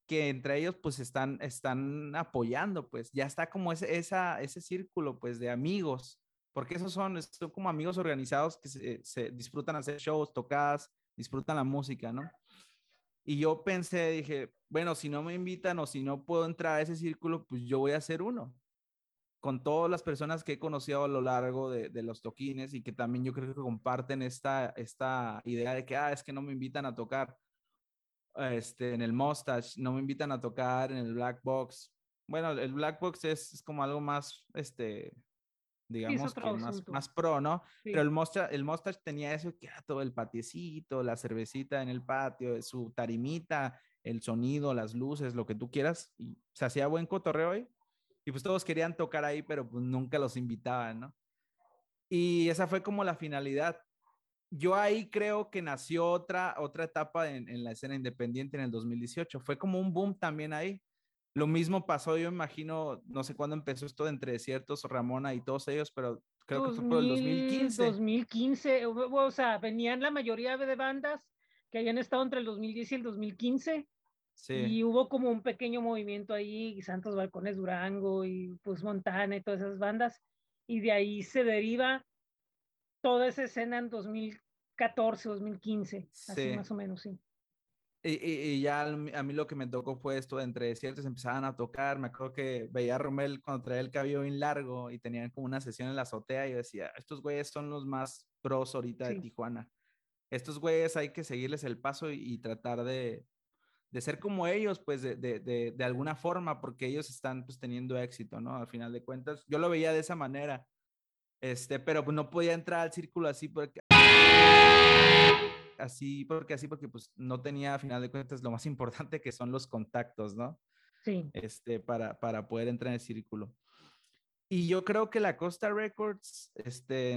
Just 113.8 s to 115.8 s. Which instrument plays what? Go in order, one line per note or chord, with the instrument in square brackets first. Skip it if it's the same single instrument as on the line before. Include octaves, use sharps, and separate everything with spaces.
[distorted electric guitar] G#4 B4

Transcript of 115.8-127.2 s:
así, porque así, porque pues no tenía a final de cuentas lo más importante que son los contactos, ¿no? Sí. Este, para, para poder entrar en el círculo. Y yo creo que la Costa Records, este,